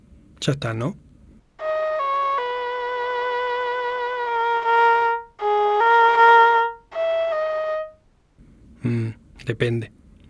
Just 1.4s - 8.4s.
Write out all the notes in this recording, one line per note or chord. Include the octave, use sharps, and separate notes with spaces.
D#5
C#5
B4
A#4
A#4
G#4
A#4
A#4
E5
D#5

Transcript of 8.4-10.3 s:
Mm, depende.